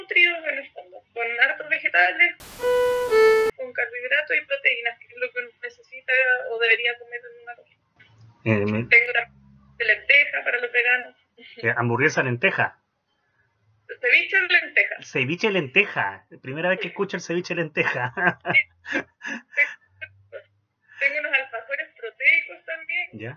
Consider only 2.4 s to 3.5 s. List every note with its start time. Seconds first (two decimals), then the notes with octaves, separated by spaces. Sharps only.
2.59 B4
3.09 A4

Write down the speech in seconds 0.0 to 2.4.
nutridos en el fondo, con hartos vegetales,